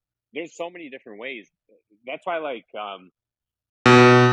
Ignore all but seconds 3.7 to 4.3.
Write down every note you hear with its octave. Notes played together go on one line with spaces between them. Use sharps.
B2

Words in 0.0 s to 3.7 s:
there's so many different ways that's why like um